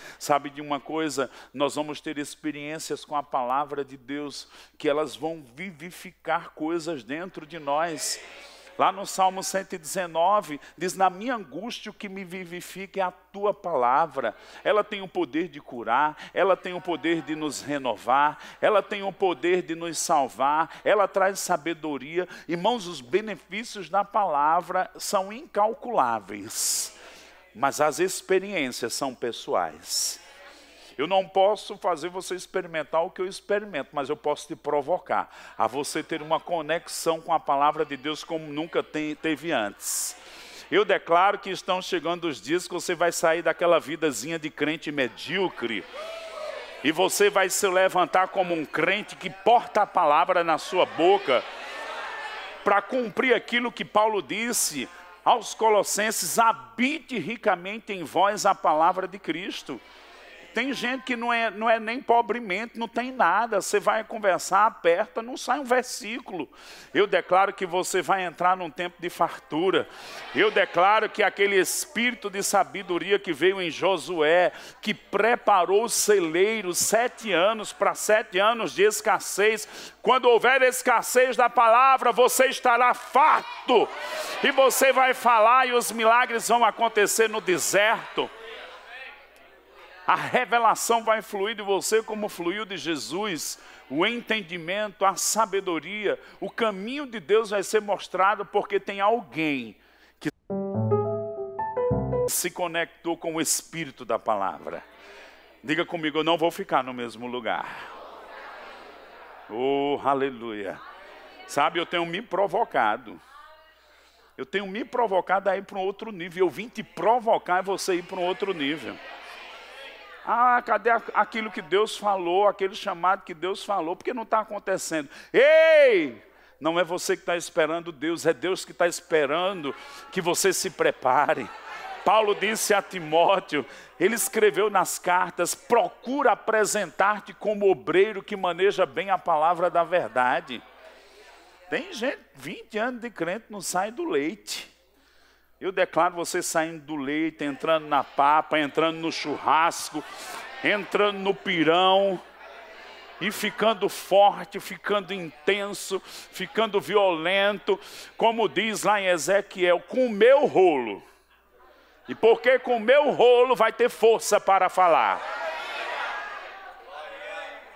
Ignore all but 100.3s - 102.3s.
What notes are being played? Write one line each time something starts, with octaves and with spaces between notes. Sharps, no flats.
G3
A2
G#4
E5
G4
A5
B4
C2
B4